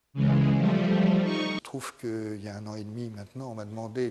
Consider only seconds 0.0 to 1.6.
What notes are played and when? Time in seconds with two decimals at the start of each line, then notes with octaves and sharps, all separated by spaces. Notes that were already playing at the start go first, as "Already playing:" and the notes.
0.13 C#3 E3 G#3
0.56 F3 G3 A3
1.22 D#4 C#6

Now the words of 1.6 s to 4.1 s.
trouve qu'il y a un an et demi maintenant, on m'a demandé